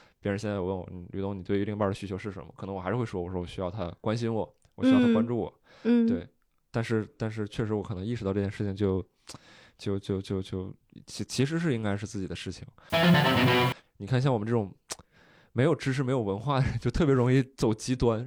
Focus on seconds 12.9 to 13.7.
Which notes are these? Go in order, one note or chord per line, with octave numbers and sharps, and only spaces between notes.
E3
F3
D3
C3
B2
B2